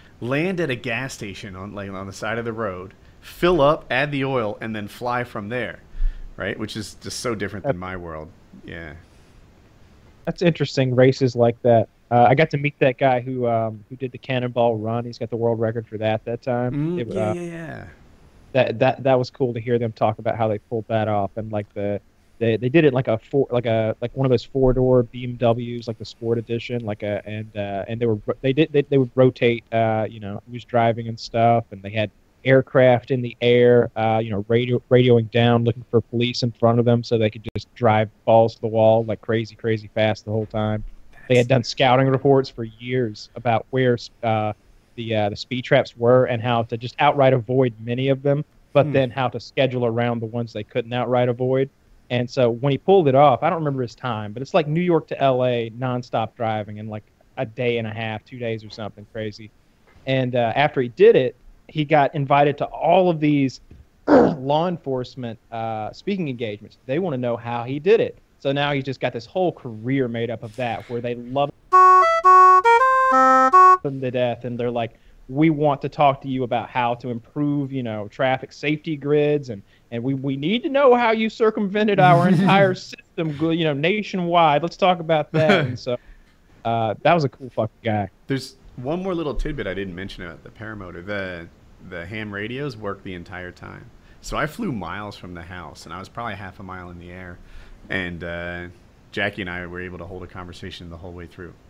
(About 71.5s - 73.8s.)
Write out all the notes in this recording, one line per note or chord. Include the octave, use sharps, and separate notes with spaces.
F#4
E5
F#4
A#4
C5
C4
F#4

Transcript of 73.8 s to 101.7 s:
him to death, and they're like, "We want to talk to you about how to improve, you know, traffic safety grids, and and we we need to know how you circumvented our entire system, go- you know, nationwide. Let's talk about that." and so uh, that was a cool fucking guy. There's one more little tidbit I didn't mention about the paramotor. The the ham radios work the entire time. So I flew miles from the house, and I was probably half a mile in the air, and uh, Jackie and I were able to hold a conversation the whole way through.